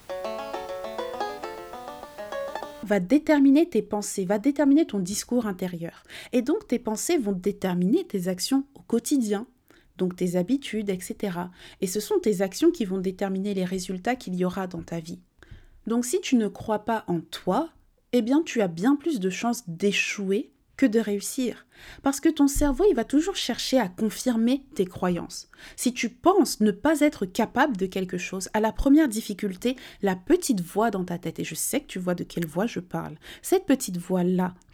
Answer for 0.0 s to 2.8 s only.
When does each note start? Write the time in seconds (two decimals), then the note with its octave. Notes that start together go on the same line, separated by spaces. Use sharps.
0.09 F#3
0.24 A3
0.38 C#4
0.53 F#3 A4
0.69 F#3
0.84 A3
0.98 F3 B4
1.13 B3
1.20 G#4
1.29 D4
1.43 F3 A4
1.58 F3
1.73 B3
1.88 D4
2.03 D4
2.18 G#3
2.32 G#3 C#5
2.48 D4
2.55 A5
2.62 D4